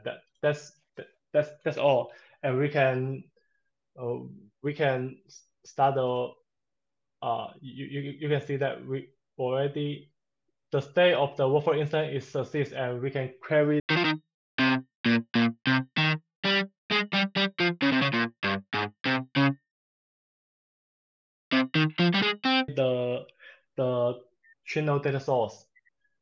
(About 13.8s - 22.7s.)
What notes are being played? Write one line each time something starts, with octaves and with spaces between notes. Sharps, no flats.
D#3
F3
D#3
C3
A#2
A#2
C3
D#3
G3
G#3
G3
G3
F3
C#3
C3
C#3
A#2
G2
G#2
C3
C#3
C3
D#3
F3
G3
G#3
C4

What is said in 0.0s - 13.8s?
that that's that, that's that's all, and we can uh, we can start the uh you, you you can see that we already the state of the workflow instance is success and we can query